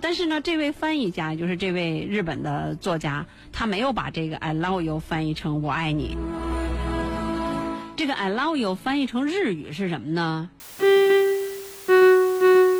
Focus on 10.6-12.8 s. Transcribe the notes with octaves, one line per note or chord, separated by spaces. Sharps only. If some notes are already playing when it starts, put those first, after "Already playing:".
G4
F#4
F#4